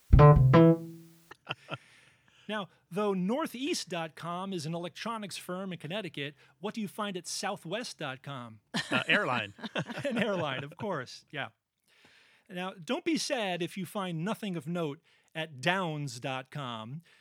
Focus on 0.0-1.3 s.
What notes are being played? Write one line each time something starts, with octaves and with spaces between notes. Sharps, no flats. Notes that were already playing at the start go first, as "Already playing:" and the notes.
C3
D3
C3
E3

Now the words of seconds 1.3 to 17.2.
Now, though Northeast.com is an electronics firm in Connecticut, what do you find at Southwest.com? Uh, airline. An airline, of course. Yeah. Now, don't be sad if you find nothing of note at Downs.com.